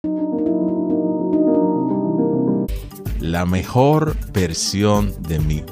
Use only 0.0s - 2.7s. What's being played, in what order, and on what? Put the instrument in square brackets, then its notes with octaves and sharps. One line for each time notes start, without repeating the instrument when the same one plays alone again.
[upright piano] F#3 [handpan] D#4
[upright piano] D4
A#3
[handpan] D#4
[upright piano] F#3 [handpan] E4
[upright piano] F#3
[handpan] E4
[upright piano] D4
[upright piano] A#3 [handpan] D#4
[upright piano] F#3
F#3
[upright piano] D4 [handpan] D#4
[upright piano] A#3
[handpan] D4
[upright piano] F#3
C3
G3
E3
A#3
C3
G3